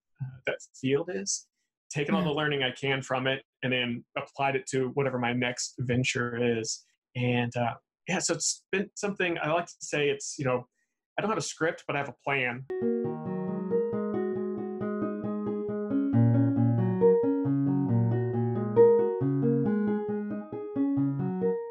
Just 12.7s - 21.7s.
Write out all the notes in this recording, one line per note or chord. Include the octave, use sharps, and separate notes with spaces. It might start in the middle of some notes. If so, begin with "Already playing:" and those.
Already playing: F#4
A#3
D#3
F#3
G#3
A#4
G#3
F#4
G#3
F#4
G#3
D#4
G#3
G#4
G#3
C#4
A#2
C#4
A#2
F#3
A#4
C#4
C#3
F#3
A#2
F#4
A#2
G#3
A#4
F#4
C#3
A#3
G#3
G#4
G#3
D#4
G#4
C#4
C#3
F#3
A#4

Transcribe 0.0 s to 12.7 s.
uh, that field is, taken all the learning I can from it, and then applied it to whatever my next venture is. And uh, yeah, so it's been something I like to say. It's you know I don't have a script, but I have a plan.